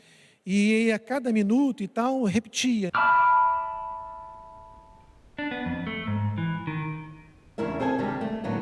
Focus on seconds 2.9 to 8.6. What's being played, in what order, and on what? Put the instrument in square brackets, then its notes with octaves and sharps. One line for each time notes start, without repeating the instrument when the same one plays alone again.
[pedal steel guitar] E5 A5 B5 D6 F6
[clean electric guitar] D4
B3
F2
A3
G#2
E3
D#3
[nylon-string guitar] E2 C#3 D4 E4 A#4 E5
C4 G#4 A4 G5 G#5
C3 D#3 G3 G#3 D4 G4
A3
A2 D3 F#3 A#3 B3